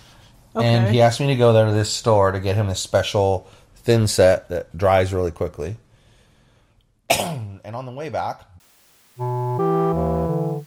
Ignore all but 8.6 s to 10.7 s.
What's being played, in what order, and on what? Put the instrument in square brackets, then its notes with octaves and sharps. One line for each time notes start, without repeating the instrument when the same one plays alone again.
[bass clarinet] B2
[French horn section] E3 [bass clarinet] G4
[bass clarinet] D#2
D3